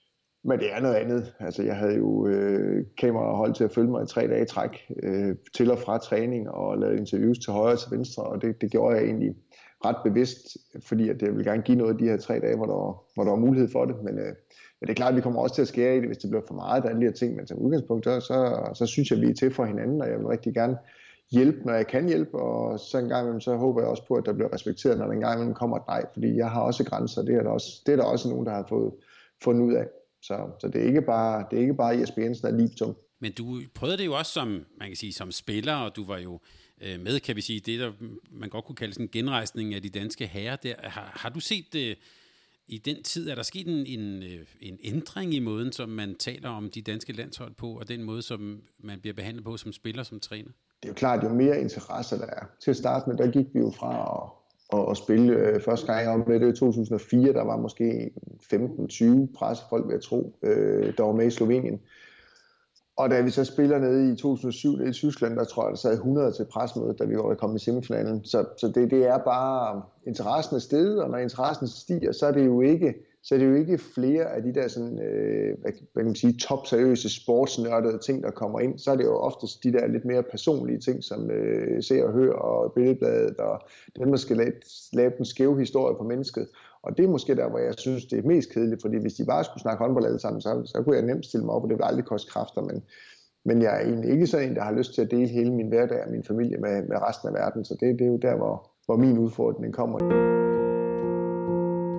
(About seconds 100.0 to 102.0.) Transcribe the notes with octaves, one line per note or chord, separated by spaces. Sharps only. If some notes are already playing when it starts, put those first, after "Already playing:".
Already playing: F3 A#3
A#3
F3
F3
F3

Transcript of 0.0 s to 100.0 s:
men det er noget andet. Altså, jeg havde jo øh, kamerahold til at følge mig i tre dage i træk, øh, til og fra træning, og lavede interviews til højre og til venstre, og det, det gjorde jeg egentlig ret bevidst, fordi at jeg vil gerne give noget de her tre dage, hvor der, hvor der var mulighed for det. Men, øh, men det er klart, at vi kommer også til at skære i det, hvis det bliver for meget af alle de her ting. Men som udgangspunkt, så, så, så synes jeg, at vi er til for hinanden, og jeg vil rigtig gerne hjælpe, når jeg kan hjælpe, og så en gang imellem, så håber jeg også på, at der bliver respekteret, når der en gang imellem kommer et nej, fordi jeg har også grænser, det er der også, det er der også nogen, der har fået fundet ud af. Så, så det, er ikke bare, det er ikke bare Jesper Jensen, der er lige Men du prøvede det jo også som, man kan sige, som spiller, og du var jo øh, med, kan vi sige, det der man godt kunne kalde sådan en genrejsning af de danske herrer der. Har, har du set det øh, i den tid, er der sket en, en, øh, en ændring i måden, som man taler om de danske landshold på, og den måde, som man bliver behandlet på som spiller, som træner? Det er jo klart, jo mere interesse der er. Til at starte med, der gik vi jo fra at at, at spille. Øh, første gang jeg var med det i 2004, der var måske 15-20 pressefolk, vil jeg tro, øh, der var med i Slovenien. Og da vi så spiller nede i 2007 nede i Tyskland, der tror jeg, der sad 100 til presmødet, da vi var kommet i semifinalen. Så, så det, det er bare, interessen er sted, og når interessen stiger, så er det jo ikke så er det jo ikke flere af de der sådan, øh, hvad, hvad kan man sige, top seriøse sportsnørdede ting, der kommer ind. Så er det jo oftest de der lidt mere personlige ting, som øh, ser og hører og billedbladet, og dem, der skal lave, lave den skæve historie på mennesket. Og det er måske der, hvor jeg synes, det er mest kedeligt, fordi hvis de bare skulle snakke håndbold alle sammen, så, så kunne jeg nemt stille mig op, og det ville aldrig koste kræfter, men, men jeg er egentlig ikke sådan en, der har lyst til at dele hele min hverdag og min familie med, med resten af verden, så det, det er jo der, hvor, hvor min udfordring kommer.